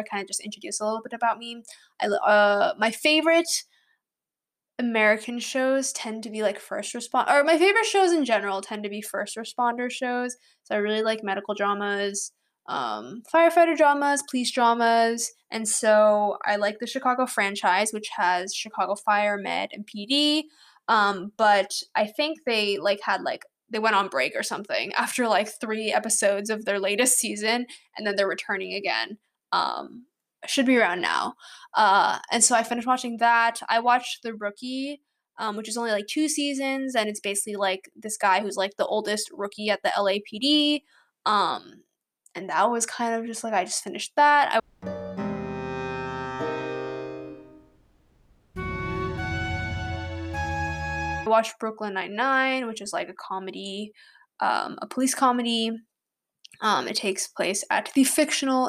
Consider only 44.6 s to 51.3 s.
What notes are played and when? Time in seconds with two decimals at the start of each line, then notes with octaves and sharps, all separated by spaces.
44.82 F#2 D5
45.17 E2 C3 G#3
46.39 D#4 A#4 E5
48.56 F#1 D#2 A2 F3 E4 F#4 C#5 A5
49.17 F2 F#5
50.33 D#2 G#5